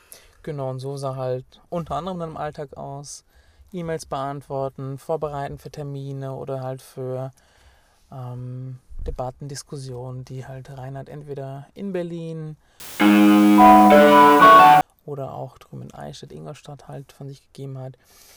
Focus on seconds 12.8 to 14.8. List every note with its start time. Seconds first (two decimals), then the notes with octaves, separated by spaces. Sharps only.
13.01 G#3 D#4
13.58 E5 F#5 B5
13.92 D4 A4 D5
14.11 B5
14.41 F3 A#4 E5 C#6 F#6
14.59 D#3 F#5 A5 E7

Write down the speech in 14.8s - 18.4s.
oder auch drüben in Eichstätt, Ingolstadt halt von sich gegeben hat.